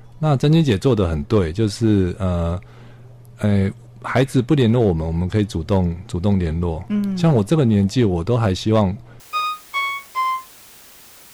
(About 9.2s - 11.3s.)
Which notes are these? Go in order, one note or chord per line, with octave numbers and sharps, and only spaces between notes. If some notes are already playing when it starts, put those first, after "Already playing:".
D#6
C#6
C6